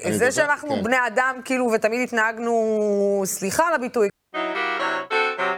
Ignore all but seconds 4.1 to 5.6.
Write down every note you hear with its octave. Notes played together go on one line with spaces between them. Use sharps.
F#3 D#4 E4
G3 E4 F#4 G4 A#4 F5
C3 F#3 D4 E4 C#5
C4 D4 F#4 A4
C3 F#3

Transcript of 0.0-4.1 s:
זה דבר, שאנחנו כן. בני אדם, כאילו, ותמיד התנהגנו, סליחה על הביטוי,